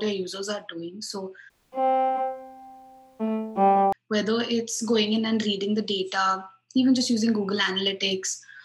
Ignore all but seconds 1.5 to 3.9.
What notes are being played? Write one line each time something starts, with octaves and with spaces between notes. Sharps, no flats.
C4
A3
G3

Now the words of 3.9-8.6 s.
whether it's going in and reading the data even just using Google Analytics,